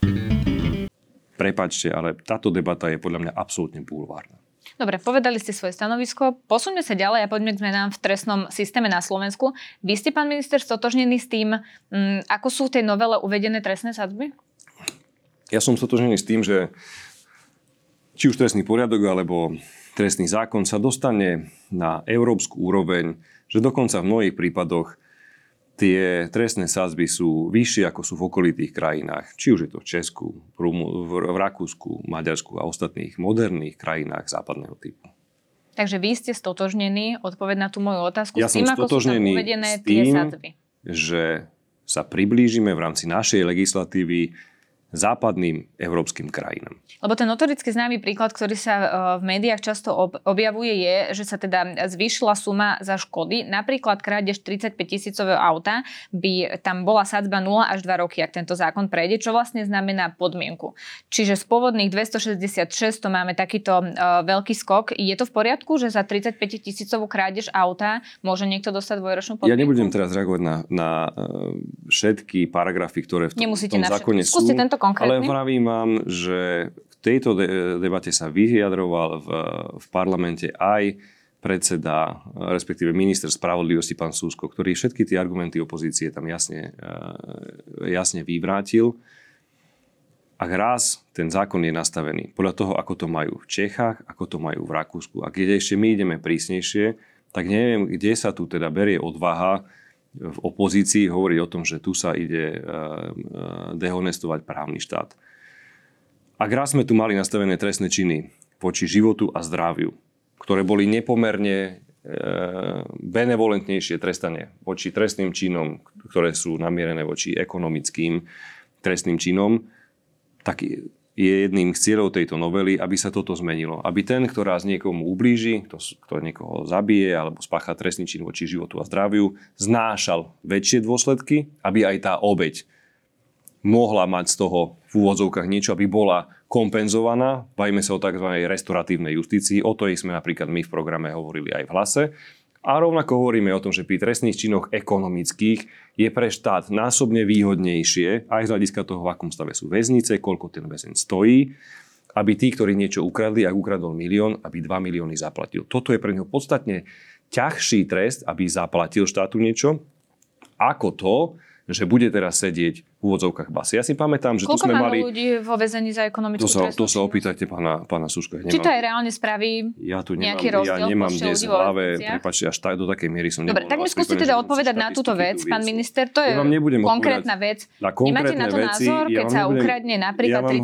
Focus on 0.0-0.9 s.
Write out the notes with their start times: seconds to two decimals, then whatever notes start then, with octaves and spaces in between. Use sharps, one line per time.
0.02 G2 A#2
0.16 A2
0.30 C#2 A3
0.46 G1 C2 G3 C#4
0.60 G#1 E2 C3
0.73 G3